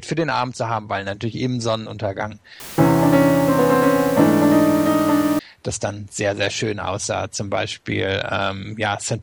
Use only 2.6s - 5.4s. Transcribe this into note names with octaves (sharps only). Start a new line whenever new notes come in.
E2 C3 E3 C#4
D4
C#4
C4
B3
C4
C#4
G#2 E3 A3 D4
D4
D#4
D#4
D4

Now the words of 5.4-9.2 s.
das dann sehr, sehr schön aussah. Zum Beispiel ähm, ja St.